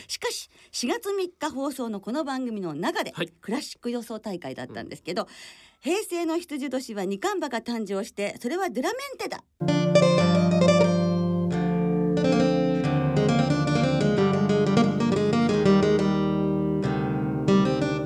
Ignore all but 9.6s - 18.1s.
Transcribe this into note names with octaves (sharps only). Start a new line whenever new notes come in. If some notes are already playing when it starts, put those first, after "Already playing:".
Already playing: F2 D3 F3
D4
D5
C5
G2 F3 D5
D#5
D#5
C5
D5
A#4
C5
D2 D3 F3
D4
C4
A#3
C4
D#2 D3 F3
G#3
A#3
C4
D4
D4
A#3
C4
G#3
G2 D3 F3 G3
G#3
G#3
G3
A#3
G#3
A#3
G3
G#3
A#3
D#2 D#3 G#3
G3
G#3
G3
D2 C3 D#3
G3
C4
D4